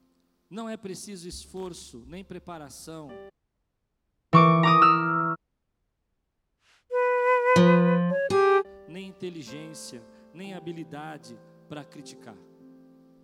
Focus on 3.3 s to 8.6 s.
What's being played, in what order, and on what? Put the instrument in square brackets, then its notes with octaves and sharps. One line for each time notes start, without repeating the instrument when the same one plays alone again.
[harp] E3 C#6 D6
A#5 D6 D#6
E6 F6
[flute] B4
[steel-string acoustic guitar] F3
[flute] C#5
[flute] G4 [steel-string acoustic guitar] G#4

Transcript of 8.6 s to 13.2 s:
nem inteligência, nem habilidade para criticar.